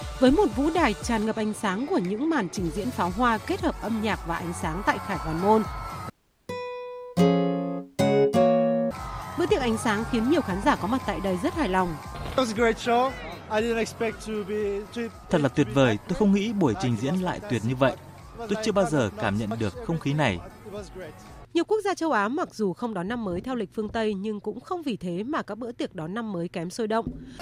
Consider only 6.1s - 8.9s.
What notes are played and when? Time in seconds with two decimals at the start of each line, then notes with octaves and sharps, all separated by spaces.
6.49 B4
7.17 F3 C#4 G#4 A4
7.99 C#3 G#3 F#4 G#4 F#5
8.33 E3 A#3 F#4 C#5